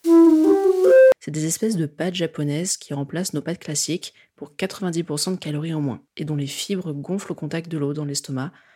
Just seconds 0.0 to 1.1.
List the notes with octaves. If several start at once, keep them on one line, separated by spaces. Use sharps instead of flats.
E4
D#4
G4
F#4
C5